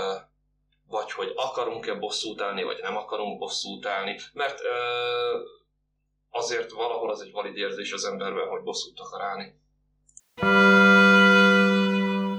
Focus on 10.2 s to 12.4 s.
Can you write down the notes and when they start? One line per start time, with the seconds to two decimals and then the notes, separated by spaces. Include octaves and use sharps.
10.43 G3 B4 F5